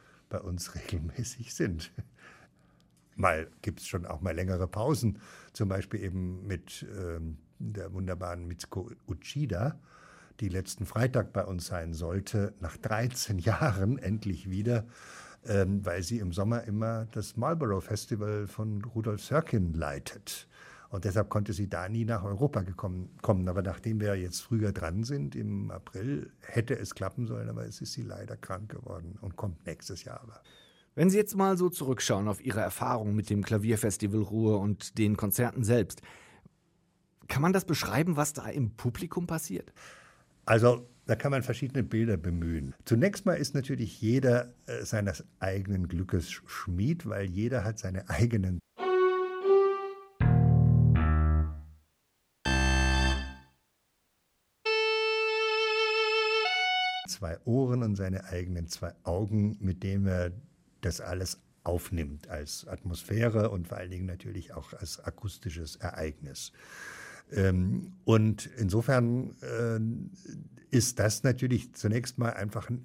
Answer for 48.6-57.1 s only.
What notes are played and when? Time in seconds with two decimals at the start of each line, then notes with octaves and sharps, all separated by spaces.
48.79 F#4
49.43 G4
50.20 D#1
50.95 D#2
52.45 C2 A5 G6
54.66 A4
56.45 F#5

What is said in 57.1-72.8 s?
zwei Ohren und seine eigenen zwei Augen, mit denen er das alles aufnimmt als Atmosphäre und vor allen Dingen natürlich auch als akustisches Ereignis. Ähm, und insofern äh, ist das natürlich zunächst mal einfach